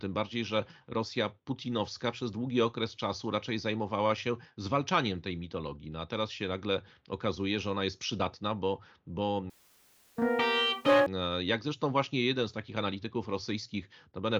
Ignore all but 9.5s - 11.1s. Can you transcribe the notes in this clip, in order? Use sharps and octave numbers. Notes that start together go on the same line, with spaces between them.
A#3 B3 A#4
G4 A#5
D4 F#4 C5 C#5 D#5 G#5